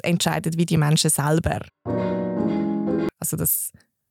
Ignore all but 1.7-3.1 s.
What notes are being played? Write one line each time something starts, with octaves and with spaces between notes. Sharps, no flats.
A#2 F#3 B3 D#4
E3 G#3 C#4
E3 G3 C4 F4 G#4